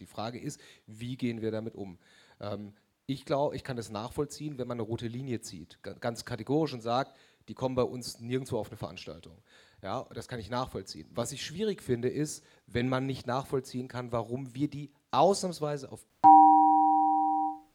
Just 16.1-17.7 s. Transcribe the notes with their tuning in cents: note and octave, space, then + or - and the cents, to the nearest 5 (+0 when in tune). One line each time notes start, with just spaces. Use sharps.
D#4 -30 G5 +0 A#5 +40